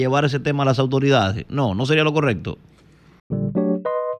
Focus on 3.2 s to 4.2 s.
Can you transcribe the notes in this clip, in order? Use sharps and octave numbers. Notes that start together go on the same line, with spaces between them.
A#1 A#2 D3 G3
F#3 A3 D4 G4 C#5
B4 D#5 C6